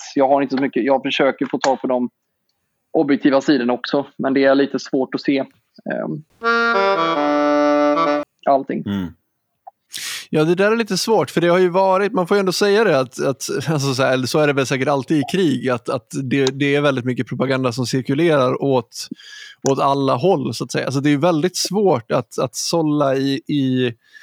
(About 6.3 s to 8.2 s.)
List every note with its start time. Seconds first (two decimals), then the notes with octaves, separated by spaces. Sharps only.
6.44 A#3
6.74 G3
6.95 E3
7.16 D3
7.95 E3
8.06 D3